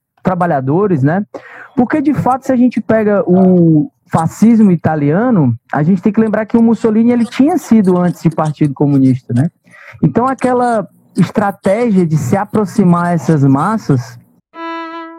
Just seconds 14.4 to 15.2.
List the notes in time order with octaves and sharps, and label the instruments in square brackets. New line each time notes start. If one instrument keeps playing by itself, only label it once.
[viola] E4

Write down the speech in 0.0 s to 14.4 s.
trabalhadores, né? Porque, de fato, se a gente pega o fascismo italiano, a gente tem que lembrar que o Mussolini ele tinha sido antes de Partido Comunista, né? Então, aquela estratégia de se aproximar essas massas